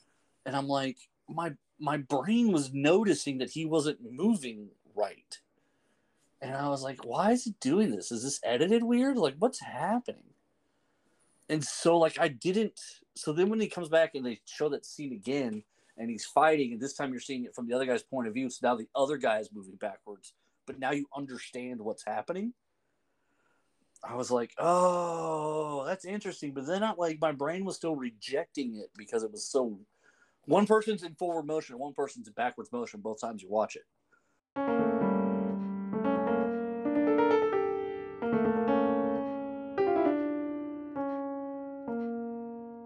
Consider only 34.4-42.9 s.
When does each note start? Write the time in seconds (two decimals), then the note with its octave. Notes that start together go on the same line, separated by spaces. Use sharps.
34.56 C#4
34.68 A#3
34.79 A3
35.01 G3
35.93 A3
36.04 C#4
36.16 C#4
36.27 A#3
36.85 D4
36.95 D4
37.07 A4
37.18 A#4
37.31 A4
37.42 A4
37.53 G4
38.22 A#3
38.33 A3
38.45 A3
38.57 A#3
38.68 C#4
39.78 G4
39.87 F4
39.96 E4
40.05 D4
40.96 C#4
41.88 A#3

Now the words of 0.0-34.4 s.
And I'm like, my my brain was noticing that he wasn't moving right. And I was like, why is it doing this? Is this edited weird? Like what's happening? And so like I didn't so then when he comes back and they show that scene again and he's fighting and this time you're seeing it from the other guy's point of view so now the other guy is moving backwards but now you understand what's happening i was like oh that's interesting but then I, like my brain was still rejecting it because it was so one person's in forward motion one person's in backwards motion both times you watch it